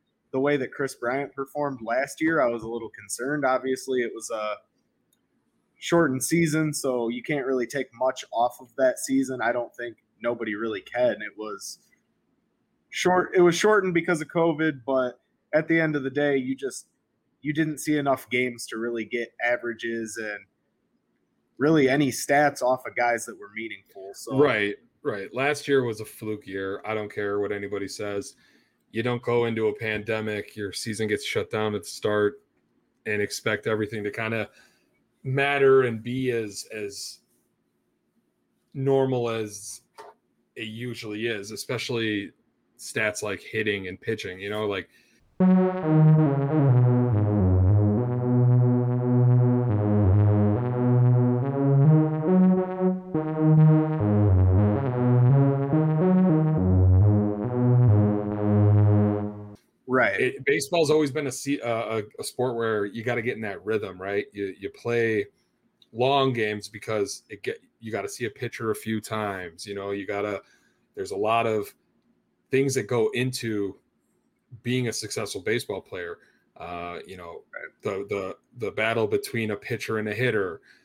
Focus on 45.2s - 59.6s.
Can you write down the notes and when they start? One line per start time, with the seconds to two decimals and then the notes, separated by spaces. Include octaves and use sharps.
45.40 F#3
45.83 D#3
46.18 D#3
46.26 C#3
46.51 D#3
46.59 C#3
46.69 B2
47.12 G#2
47.40 F#2
47.69 G#2
47.97 B2
49.69 G#2
50.05 F#2
50.13 G#2
50.56 B2
51.42 C#3
51.85 D#3
52.28 F#3
52.57 F#3
53.14 D#3
53.57 D#3
54.00 G#2
54.29 F#2
54.58 G#2
54.76 C#3
54.87 B2
55.30 C#3
55.73 D#3
56.01 F#3
56.30 D#3
56.58 F#2
57.01 G#2
57.44 B2
57.88 G#2
58.31 G#2